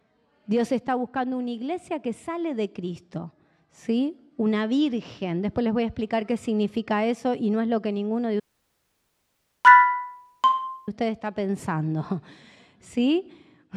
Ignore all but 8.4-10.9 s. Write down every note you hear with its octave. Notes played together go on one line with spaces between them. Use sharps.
B5 F6 F#6 A6 B6
C6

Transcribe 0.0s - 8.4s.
Dios está buscando una iglesia que sale de Cristo, ¿sí? Una virgen. Después les voy a explicar qué significa eso y no es lo que ninguno de